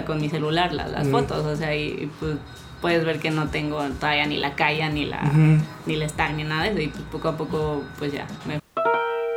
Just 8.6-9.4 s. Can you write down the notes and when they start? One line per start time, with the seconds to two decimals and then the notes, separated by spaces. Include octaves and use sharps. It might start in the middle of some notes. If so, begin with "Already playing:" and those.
8.77 E5
8.85 A#4
8.94 G5